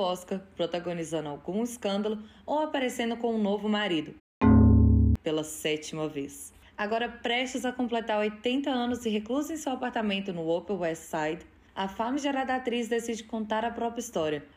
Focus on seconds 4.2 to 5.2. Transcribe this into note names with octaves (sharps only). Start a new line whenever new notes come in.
D2 G#2 A3 C4